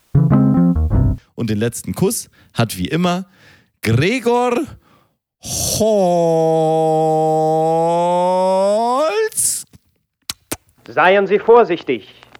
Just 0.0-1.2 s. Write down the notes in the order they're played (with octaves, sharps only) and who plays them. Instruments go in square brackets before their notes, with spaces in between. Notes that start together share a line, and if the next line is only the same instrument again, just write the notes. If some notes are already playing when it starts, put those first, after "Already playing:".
[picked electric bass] C#3 E3
C#3 G#3 A3 C4
F3 C4
D#2
F1 B1 G2 C3